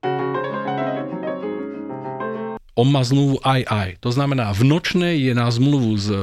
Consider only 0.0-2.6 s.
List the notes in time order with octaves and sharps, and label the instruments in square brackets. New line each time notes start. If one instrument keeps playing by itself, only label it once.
[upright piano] C#3 F#4
C#3 F#4
C#3 C5
C#5
G#3 C5
C#3 F#5
C4 E5
D#5
D#2 C#5
F#3
D#5
C4 C#5
G#2 G#4
C#4
G#2
C3
C3
A3 C5
A3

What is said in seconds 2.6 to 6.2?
on má zmluvu aj aj. To znamená, v nočnej je na zmluvu s,